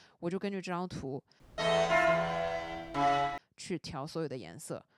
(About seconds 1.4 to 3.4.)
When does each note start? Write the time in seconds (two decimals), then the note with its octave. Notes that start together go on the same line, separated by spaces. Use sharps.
1.58 E2 A3 D#5
1.90 E4 F4
2.07 E2
2.94 C#3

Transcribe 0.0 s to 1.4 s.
我就根据这张图